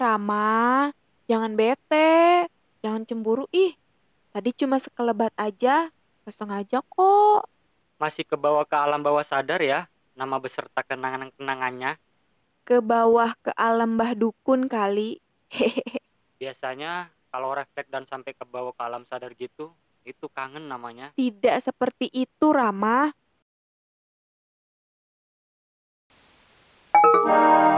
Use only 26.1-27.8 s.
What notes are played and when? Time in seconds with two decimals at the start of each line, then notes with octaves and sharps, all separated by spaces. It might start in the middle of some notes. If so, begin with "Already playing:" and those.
26.95 G#5
27.04 A#4
27.14 G#4
27.25 D#3 G3 A#3 D#4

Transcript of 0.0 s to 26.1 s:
Rama, jangan bete, jangan cemburu ih. Tadi cuma sekelebat aja, nggak sengaja kok. Masih ke bawah ke alam bawah sadar ya, nama beserta kenangan-kenangannya. Ke bawah ke alam bah dukun kali. Hehehe. Biasanya kalau refleks dan sampai ke bawah ke alam sadar gitu, itu kangen namanya. Tidak seperti itu, Rama.